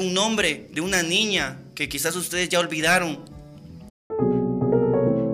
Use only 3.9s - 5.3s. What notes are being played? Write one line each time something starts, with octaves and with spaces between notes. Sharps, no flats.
A4
C2 B2 F#3 G#4
C2 B2 F#3 G#4
A#4
A4
C#5
C3 E3 A3 C4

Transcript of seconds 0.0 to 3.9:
un nombre de una niña que quizás ustedes ya olvidaron,